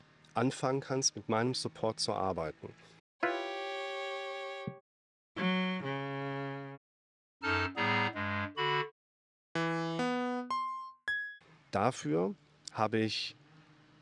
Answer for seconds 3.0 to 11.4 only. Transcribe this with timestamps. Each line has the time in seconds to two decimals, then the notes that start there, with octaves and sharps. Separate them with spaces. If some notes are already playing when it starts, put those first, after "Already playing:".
3.23 E4 F4 G4 B4 C#5
5.36 F#3
5.84 C#3
7.43 F#2 D#4 A4 A5 F6
7.77 A2 G3 B3 G#4 A#5
8.15 G2 G#3
8.57 D3 F#4 B5
9.55 E3
9.99 B3
10.51 C6
11.08 G#6